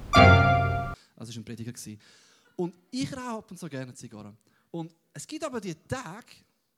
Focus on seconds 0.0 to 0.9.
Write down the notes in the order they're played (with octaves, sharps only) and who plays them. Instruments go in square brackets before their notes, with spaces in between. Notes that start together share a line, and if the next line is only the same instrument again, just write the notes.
[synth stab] F#2 C3 F5 D6